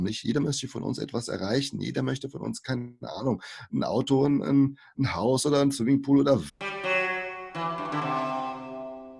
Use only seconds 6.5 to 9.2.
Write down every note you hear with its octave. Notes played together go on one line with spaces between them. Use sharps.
G3
F#3
E3
G2
D3
C3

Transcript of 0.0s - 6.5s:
Nicht jeder möchte von uns etwas erreichen. Jeder möchte von uns, keine Ahnung, ein Auto, ein, ein Haus oder ein Swimmingpool oder